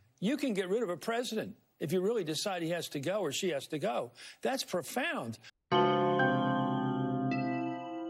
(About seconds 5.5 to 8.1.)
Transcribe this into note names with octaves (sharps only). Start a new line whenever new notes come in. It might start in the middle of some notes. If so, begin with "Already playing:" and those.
C#3 F3 G#3 D4 F#4 F#7 G7
C3 G5
E4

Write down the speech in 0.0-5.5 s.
You can get rid of a president." if you really decide he has to go or she has to go. That's profound.